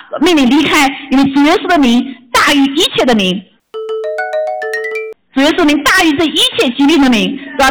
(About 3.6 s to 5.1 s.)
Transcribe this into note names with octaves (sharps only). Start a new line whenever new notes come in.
A4
A4
D#5
F#5 F#6
D#5
F#5
A4 A6
A4 A#6
B6
A4 D7